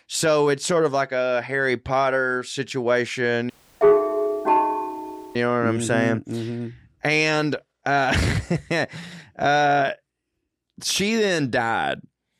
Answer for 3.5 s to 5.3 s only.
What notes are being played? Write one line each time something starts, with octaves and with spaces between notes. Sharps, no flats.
C#4 D#4 F#4 G#4 A4 E5
C#4 D#4 F#4 D#5 A5 C#6